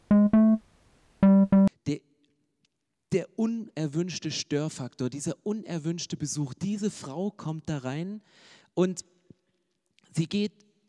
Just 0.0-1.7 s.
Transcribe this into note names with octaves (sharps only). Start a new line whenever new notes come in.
G#3
A3
G3
G3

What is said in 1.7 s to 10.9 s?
der der unerwünschte Störfaktor, dieser unerwünschte Besuch. Diese Frau kommt da rein und sie geht